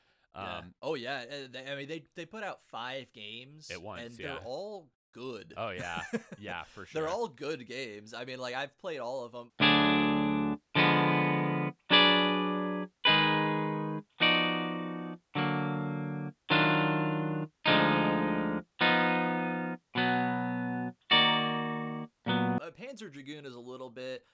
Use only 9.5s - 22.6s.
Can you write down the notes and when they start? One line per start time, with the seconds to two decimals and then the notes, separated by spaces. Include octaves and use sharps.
9.60 D2 D3 F#3 D4 G#4
10.75 D3 F3 G#3 B3
11.90 F#3 D4 G#4 B4 D5
13.05 D#3 G#3 D#4 G#4 B4
14.20 F3 B3 D#4 F#4 D5
15.35 D3 F#3 A#3
16.50 D#3 F#3 D4 F4
17.66 D2 D3 F3 G#3 D#4
18.81 F3 B3 D#4
19.95 B2 F#3 B3
21.11 D#3 A#3 D#4 F#4 D5
22.26 A#2 F#3 B3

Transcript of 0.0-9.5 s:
Yeah. Um, oh yeah, uh, I mean they they put out five games At once, and yeah. they're all good. Oh yeah, yeah, for sure. They're all good games. I mean, like I've played all of them.